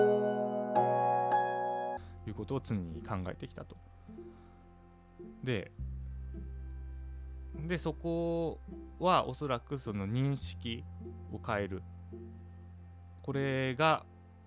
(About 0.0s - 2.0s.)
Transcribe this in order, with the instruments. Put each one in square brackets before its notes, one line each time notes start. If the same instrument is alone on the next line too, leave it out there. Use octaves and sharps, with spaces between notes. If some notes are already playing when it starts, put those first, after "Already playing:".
Already playing: [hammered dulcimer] B2 G#3 F#5
B2 F#3 G#5
G#5